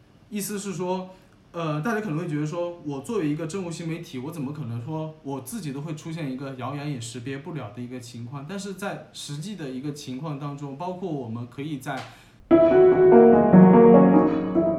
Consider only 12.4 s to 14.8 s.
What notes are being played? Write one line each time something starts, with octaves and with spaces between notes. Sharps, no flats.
E4
F#4
F#4
A#3
G#3
F#3
A#3
C#4
D#4
E4